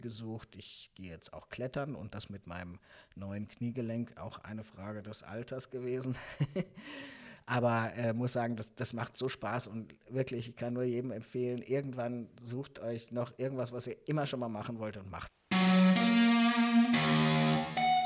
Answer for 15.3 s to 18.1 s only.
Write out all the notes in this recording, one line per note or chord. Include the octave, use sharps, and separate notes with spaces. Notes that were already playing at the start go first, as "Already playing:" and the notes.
F#3
A#3
D#2
F#5